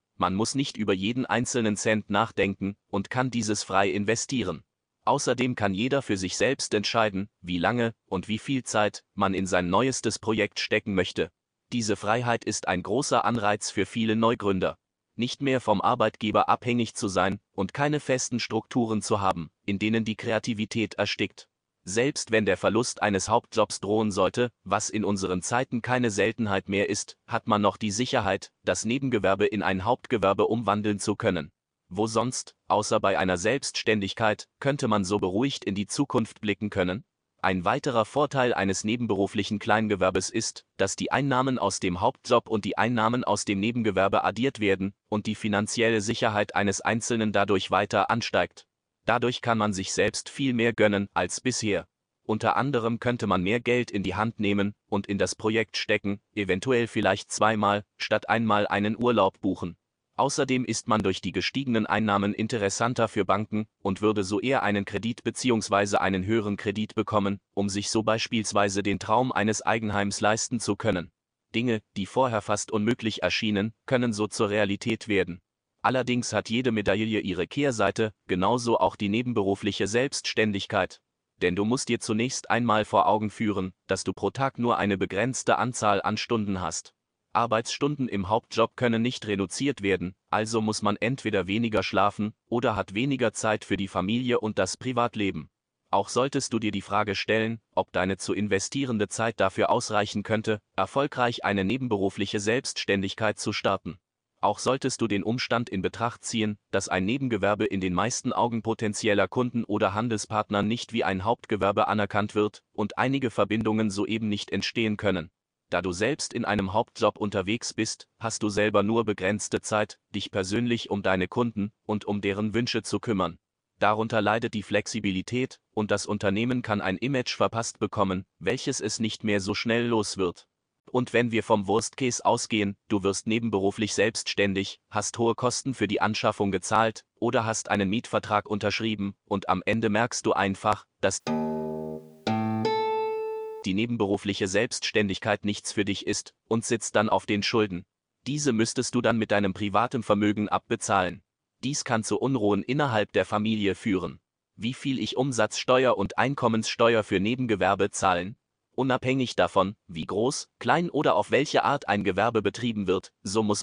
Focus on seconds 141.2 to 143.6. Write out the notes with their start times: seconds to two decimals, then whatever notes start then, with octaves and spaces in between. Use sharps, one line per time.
141.27 D#2
142.27 A2
142.65 A4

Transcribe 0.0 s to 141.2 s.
Man muss nicht über jeden einzelnen Cent nachdenken und kann dieses frei investieren. Außerdem kann jeder für sich selbst entscheiden, wie lange und wie viel Zeit man in sein neuestes Projekt stecken möchte. Diese Freiheit ist ein großer Anreiz für viele Neugründer. Nicht mehr vom Arbeitgeber abhängig zu sein und keine festen Strukturen zu haben, in denen die Kreativität erstickt. Selbst wenn der Verlust eines Hauptjobs drohen sollte, was in unseren Zeiten keine Seltenheit mehr ist, hat man noch die Sicherheit, das Nebengewerbe in ein Hauptgewerbe umwandeln zu können. Wo sonst, außer bei einer Selbstständigkeit, könnte man so beruhigt in die Zukunft blicken können? Ein weiterer Vorteil eines nebenberuflichen Kleingewerbes ist, dass die Einnahmen aus dem Hauptjob und die Einnahmen aus dem Nebengewerbe addiert werden und die finanzielle Sicherheit eines Einzelnen dadurch weiter ansteigt. Dadurch kann man sich selbst viel mehr gönnen als bisher. Unter anderem könnte man mehr Geld in die Hand nehmen und in das Projekt stecken, eventuell vielleicht zweimal, statt einmal einen Urlaub buchen. Außerdem ist man durch die gestiegenen Einnahmen interessanter für Banken und würde so eher einen Kredit bzw. einen höheren Kredit bekommen, um sich so beispielsweise den Traum eines Eigenheims leisten zu können. Dinge, die vorher fast unmöglich erschienen, können so zur Realität werden. Allerdings hat jede Medaille ihre Kehrseite, genauso auch die nebenberufliche Selbstständigkeit. Denn du musst dir zunächst einmal vor Augen führen, dass du pro Tag nur eine begrenzte Anzahl an Stunden hast. Arbeitsstunden im Hauptjob können nicht reduziert werden, also muss man entweder weniger schlafen oder hat weniger Zeit für die Familie und das Privatleben. Auch solltest du dir die Frage stellen, ob deine zu investierende Zeit dafür ausreichen könnte, erfolgreich eine nebenberufliche Selbstständigkeit zu starten. Auch solltest du den Umstand in Betracht ziehen, dass ein Nebengewerbe in den meisten Augen potenzieller Kunden oder Handelspartner nicht wie ein Hauptgewerbe anerkannt wird und einige Verbindungen soeben nicht entstehen können. Da du selbst in einem Hauptjob unterwegs bist, hast du selber nur begrenzte Zeit, dich persönlich um deine Kunden und um deren Wünsche zu kümmern. Darunter leidet die Flexibilität, und das Unternehmen kann ein Image verpasst bekommen, welches es nicht mehr so schnell los wird. Und wenn wir vom Worst Case ausgehen, du wirst nebenberuflich selbstständig, hast hohe Kosten für die Anschaffung gezahlt oder hast einen Mietvertrag unterschrieben und am Ende merkst du einfach, dass